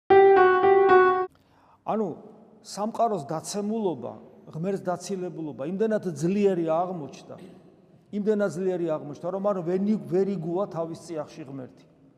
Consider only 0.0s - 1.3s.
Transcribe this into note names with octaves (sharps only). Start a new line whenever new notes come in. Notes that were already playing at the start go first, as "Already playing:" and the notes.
G4
F#4
G4
F#4